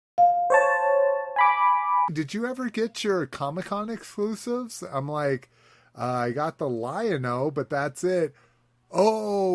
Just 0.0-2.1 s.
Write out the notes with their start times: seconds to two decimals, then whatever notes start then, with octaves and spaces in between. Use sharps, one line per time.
0.18 F5
0.50 C5 C#5 A5
1.36 G#5 B5 D6